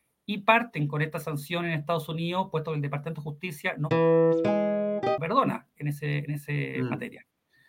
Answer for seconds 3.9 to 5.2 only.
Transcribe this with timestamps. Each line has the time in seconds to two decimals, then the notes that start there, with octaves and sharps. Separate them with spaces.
3.91 E3
4.45 G#3 G#4
5.03 G4 D#5